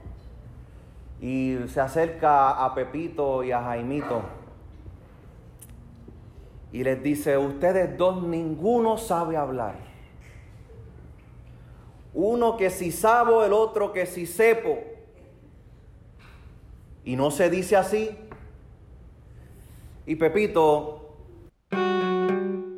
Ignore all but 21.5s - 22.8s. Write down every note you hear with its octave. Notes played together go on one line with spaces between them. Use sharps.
G3 F#4
F#3
G3